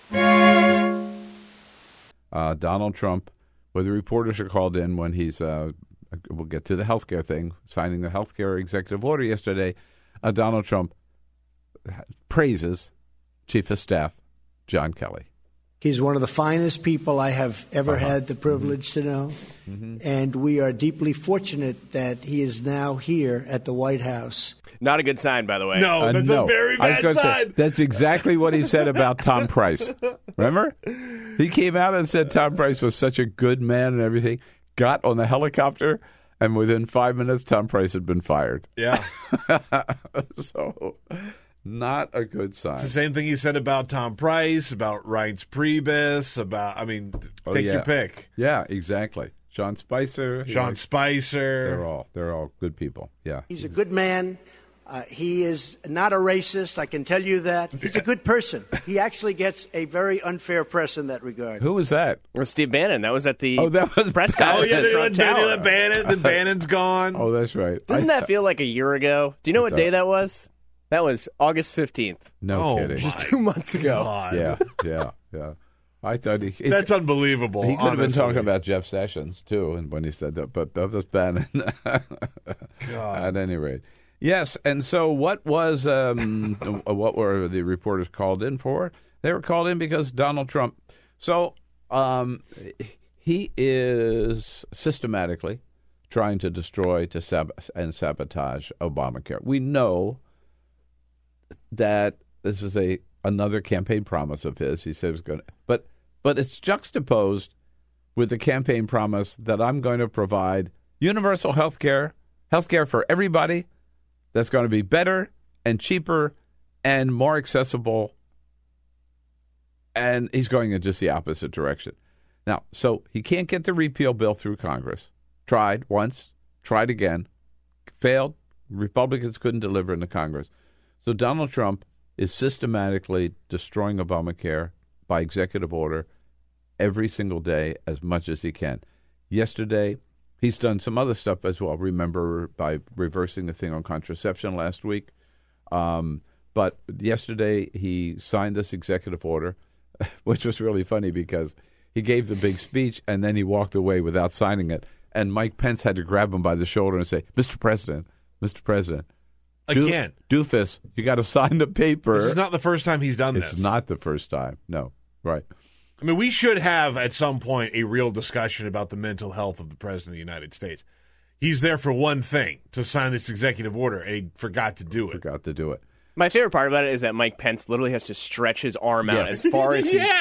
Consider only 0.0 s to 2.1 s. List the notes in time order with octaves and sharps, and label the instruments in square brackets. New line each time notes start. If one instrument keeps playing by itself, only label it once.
[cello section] G#3 F4 C#5 F5